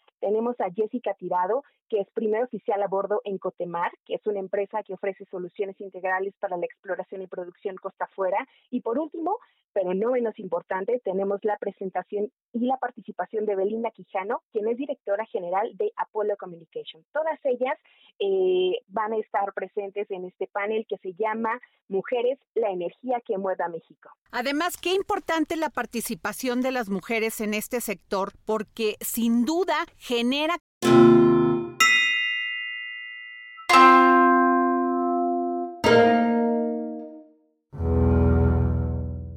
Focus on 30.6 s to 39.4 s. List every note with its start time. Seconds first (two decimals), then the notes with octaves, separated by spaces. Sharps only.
30.82 D#2 C3 F4
31.80 E6 B6 C7 D#7 F7
33.69 C4 F4
35.84 A#3 D#4
37.76 B1 E2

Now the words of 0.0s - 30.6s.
Tenemos a Jessica Tirado, que es primer oficial a bordo en Cotemar, que es una empresa que ofrece soluciones integrales para la exploración y producción costa afuera. Y por último, pero no menos importante, tenemos la presentación y la participación de Belinda Quijano, quien es directora general de Apollo Communication. Todas ellas eh, van a estar presentes en este panel que se llama Mujeres, la energía que mueve a México. Además, qué importante la participación de las mujeres en este sector, porque sin duda genera